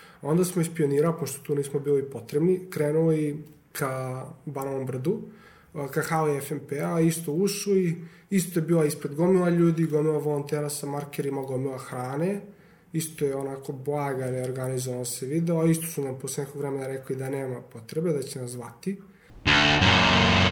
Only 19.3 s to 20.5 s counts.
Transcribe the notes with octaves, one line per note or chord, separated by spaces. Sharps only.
D2
F#2 A#2